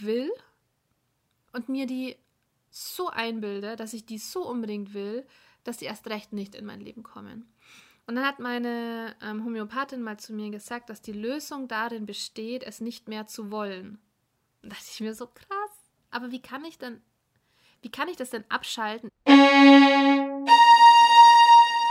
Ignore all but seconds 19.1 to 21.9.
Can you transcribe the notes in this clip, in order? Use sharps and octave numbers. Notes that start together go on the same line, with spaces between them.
C#4
A#5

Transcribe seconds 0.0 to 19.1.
will und mir die so einbilde, dass ich die so unbedingt will, dass die erst recht nicht in mein Leben kommen. Und dann hat meine ähm, Homöopathin mal zu mir gesagt, dass die Lösung darin besteht, es nicht mehr zu wollen. Und da dachte ich mir so krass. Aber wie kann ich denn, wie kann ich das denn abschalten,